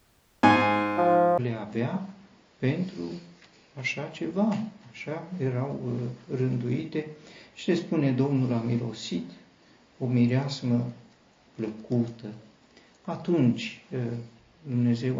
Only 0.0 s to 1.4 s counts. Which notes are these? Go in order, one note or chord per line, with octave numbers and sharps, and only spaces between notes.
G#2 G#5
F3